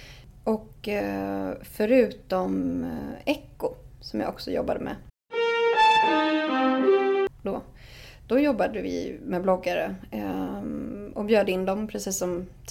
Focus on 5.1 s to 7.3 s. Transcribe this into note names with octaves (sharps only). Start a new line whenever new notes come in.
A#4
A5
D#4
C4
G4